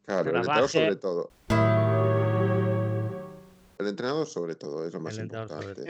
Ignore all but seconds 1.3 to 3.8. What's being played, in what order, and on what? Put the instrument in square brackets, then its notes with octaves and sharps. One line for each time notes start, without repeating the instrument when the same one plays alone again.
[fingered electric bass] A2 [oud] D#3 E4 [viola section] F#3 G4 C#5